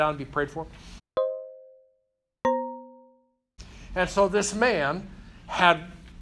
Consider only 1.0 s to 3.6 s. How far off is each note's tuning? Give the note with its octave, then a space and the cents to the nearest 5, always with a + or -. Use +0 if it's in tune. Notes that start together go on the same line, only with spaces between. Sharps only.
C5 +0 D#5 +5
B3 +0 C5 +0 A#5 +0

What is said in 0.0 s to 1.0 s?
down and be prayed for.